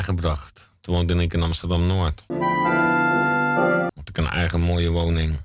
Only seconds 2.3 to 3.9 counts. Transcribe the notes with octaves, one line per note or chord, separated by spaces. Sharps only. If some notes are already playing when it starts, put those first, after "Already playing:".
Already playing: E2 D3 F3 A3 D4
G5 B5
D3 F3 B3 E4 F5 A5
D3 G3 B3 F4
F3 C4 G4 D5 F5